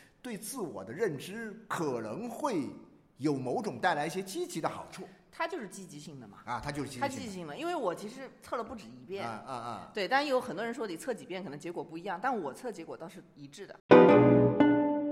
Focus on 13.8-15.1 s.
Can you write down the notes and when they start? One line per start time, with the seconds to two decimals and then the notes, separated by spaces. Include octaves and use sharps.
13.91 F3 B3 D#4 F4 G4 B4
14.09 B1 G#3 D4
14.60 D4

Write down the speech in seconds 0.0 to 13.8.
对自我的认知可能会有某种带来一些积极的好处它就是积极性的嘛，啊，它就是积极性积极性的，因为我其实测了不止一遍。啊啊啊对，但有很多人说你测几遍可能结果不一样，但我测结果倒是一致的。